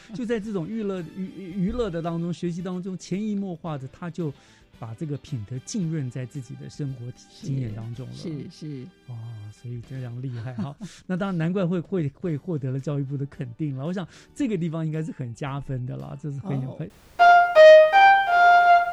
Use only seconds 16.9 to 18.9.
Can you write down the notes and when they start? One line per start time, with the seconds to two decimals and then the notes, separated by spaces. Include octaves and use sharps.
17.20 F5
17.56 D#5
17.93 G5
18.29 F5